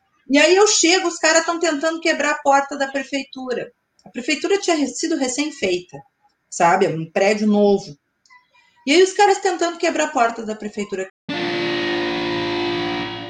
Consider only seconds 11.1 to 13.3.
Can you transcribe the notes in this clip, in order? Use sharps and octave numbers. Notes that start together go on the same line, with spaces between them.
D4 F4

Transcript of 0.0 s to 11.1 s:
E aí eu chego, os caras estão tentando quebrar a porta da prefeitura. A prefeitura tinha sido recém-feita, sabe? Um prédio novo. E aí os caras tentando quebrar a porta da prefeitura.